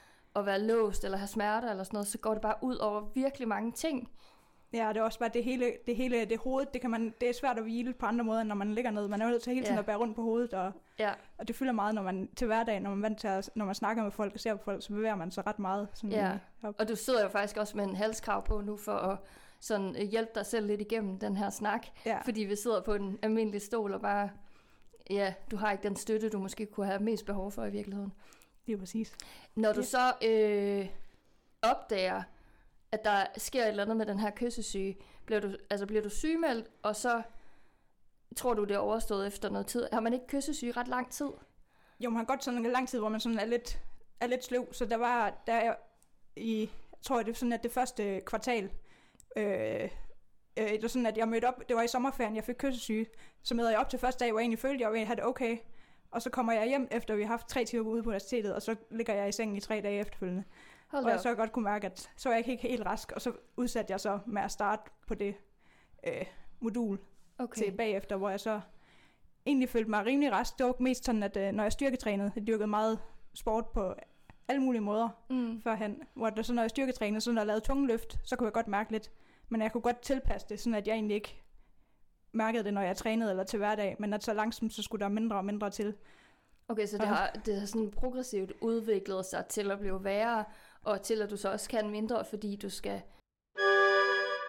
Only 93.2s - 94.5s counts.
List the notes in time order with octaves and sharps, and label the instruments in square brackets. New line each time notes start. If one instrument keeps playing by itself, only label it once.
[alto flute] G4 [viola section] B4 D5 [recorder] G#6